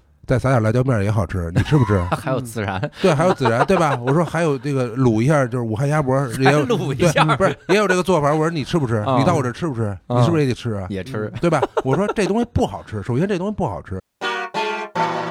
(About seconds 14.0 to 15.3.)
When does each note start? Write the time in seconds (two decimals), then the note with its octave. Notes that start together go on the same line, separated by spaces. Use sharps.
14.21 G3 A#3 F#4
14.54 G3 G#3 F4
14.95 A2 E3 G3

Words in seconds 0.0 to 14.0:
再撒点辣椒面也好吃，你吃不吃？还有孜然，对，还有孜然，对吧？我说还有这个卤一下，就是武汉鸭脖 也卤一下不是也有这个做法？我说你吃不吃？啊你到我这吃不吃？你是不是也得吃啊？也吃，对吧？我说这东西不好吃，首先这东西不好吃。